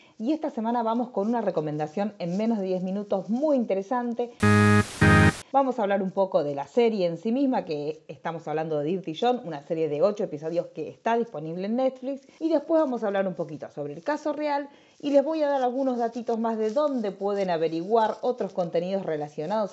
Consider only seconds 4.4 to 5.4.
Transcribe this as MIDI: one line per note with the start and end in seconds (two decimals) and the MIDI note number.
4.43 4.81 44
4.43 4.81 56
5.01 5.29 41
5.01 5.29 44
5.01 5.29 51
5.01 5.29 56
5.01 5.29 63
5.01 5.29 79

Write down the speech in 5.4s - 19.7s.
Vamos a hablar un poco de la serie en sí misma, que estamos hablando de Dirty John, una serie de 8 episodios que está disponible en Netflix y después vamos a hablar un poquito sobre el caso real y les voy a dar algunos datitos más de dónde pueden averiguar otros contenidos relacionados